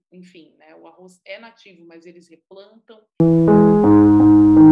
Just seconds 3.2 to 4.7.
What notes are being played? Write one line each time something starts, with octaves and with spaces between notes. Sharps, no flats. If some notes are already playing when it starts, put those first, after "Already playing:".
Already playing: E3
G#3
G#2
G#2
D#3